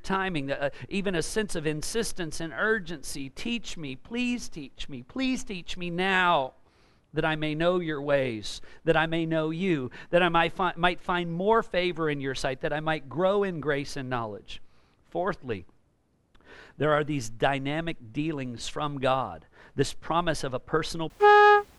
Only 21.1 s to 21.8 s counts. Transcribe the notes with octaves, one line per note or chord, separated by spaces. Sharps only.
G#4